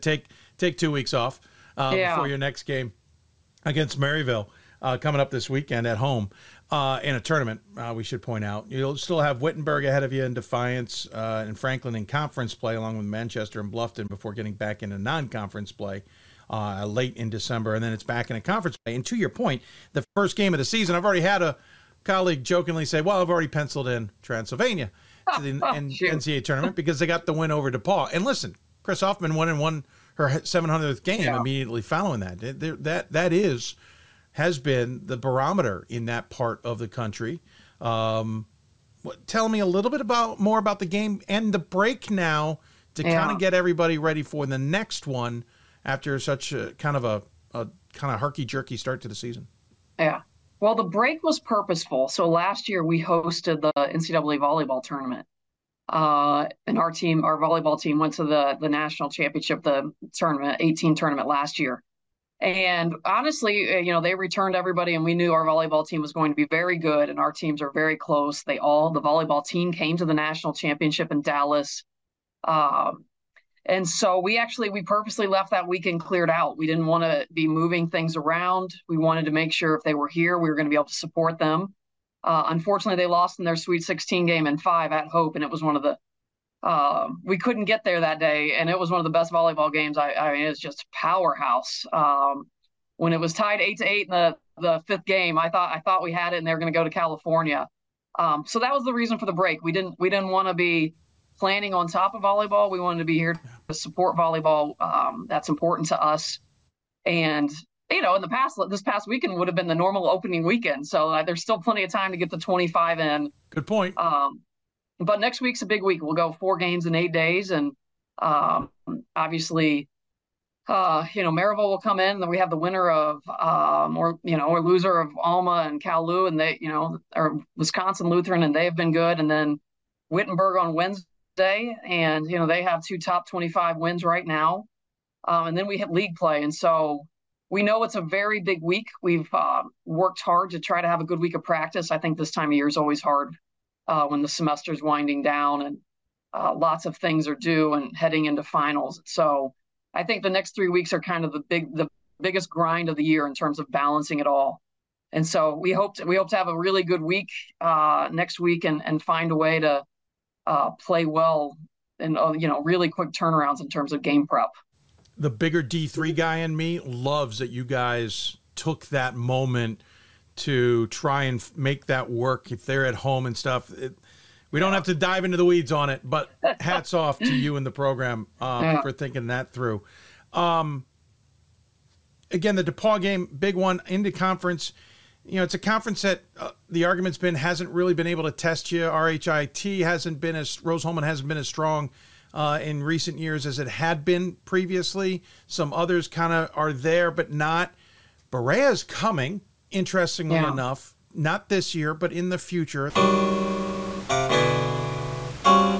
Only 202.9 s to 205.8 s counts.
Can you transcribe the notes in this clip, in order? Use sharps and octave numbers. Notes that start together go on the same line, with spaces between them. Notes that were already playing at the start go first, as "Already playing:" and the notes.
D#3 F#3 G3 D4
C3 F5 F#5 A#5 D6
B2 D3 E3 B3 D4 E4
G3 C4 C#4 F#4 F5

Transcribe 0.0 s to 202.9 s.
take take two weeks off uh, yeah. before your next game against Maryville. Uh, coming up this weekend at home uh, in a tournament. Uh, we should point out you'll still have Wittenberg ahead of you in Defiance uh, and Franklin in conference play, along with Manchester and Bluffton before getting back into non-conference play. Uh, late in December, and then it's back in a conference play. And to your point, the first game of the season, I've already had a colleague jokingly say, "Well, I've already penciled in Transylvania to the oh, NCAA tournament because they got the win over DePauw." And listen, Kris Huffman won and won her 700th game yeah. immediately following that. That that is has been the barometer in that part of the country. Um, what, tell me a little bit about more about the game and the break now to yeah. kind of get everybody ready for the next one after such a kind of a, a kind of herky jerky start to the season. Yeah. Well, the break was purposeful. So last year we hosted the NCAA volleyball tournament. Uh, and our team, our volleyball team, went to the the national championship, the tournament, 18 tournament last year. And honestly, uh, you know, they returned everybody, and we knew our volleyball team was going to be very good, and our teams are very close. They all, the volleyball team came to the national championship in Dallas. Um, and so we actually, we purposely left that weekend cleared out. We didn't want to be moving things around. We wanted to make sure if they were here, we were going to be able to support them. Uh, unfortunately, they lost in their Sweet 16 game in five at Hope, and it was one of the uh, we couldn't get there that day, and it was one of the best volleyball games. I, I mean, it was just powerhouse. Um, when it was tied eight to eight in the the fifth game, I thought I thought we had it, and they were going to go to California. Um, so that was the reason for the break. We didn't we didn't want to be planning on top of volleyball. We wanted to be here to support volleyball. Um, that's important to us. And you know, in the past, this past weekend would have been the normal opening weekend. So uh, there's still plenty of time to get the 25 in. Good point. Um, but next week's a big week. We'll go four games in eight days, and um, obviously, uh, you know, Maryville will come in. Then we have the winner of, um, or you know, or loser of Alma and Cal and they, you know, or Wisconsin Lutheran, and they've been good. And then Wittenberg on Wednesday, and you know, they have two top twenty-five wins right now. Um, and then we hit league play, and so we know it's a very big week. We've uh, worked hard to try to have a good week of practice. I think this time of year is always hard uh, when the semester's winding down and uh, lots of things are due and heading into finals. So I think the next three weeks are kind of the big, the biggest grind of the year in terms of balancing it all. And so we hope to, we hope to have a really good week uh, next week and and find a way to uh, play well and uh, you know really quick turnarounds in terms of game prep. The bigger D three guy in me loves that you guys took that moment to try and f- make that work if they're at home and stuff. It, we don't have to dive into the weeds on it, but hats off to you and the program uh, yeah. for thinking that through. Um, again, the DePauw game, big one, into conference. You know, it's a conference that uh, the argument's been hasn't really been able to test you. RHIT hasn't been as Rose-Hulman hasn't been as strong uh, in recent years as it had been previously. Some others kind of are there, but not. Berea's coming interestingly yeah. enough, not this year, but in the future.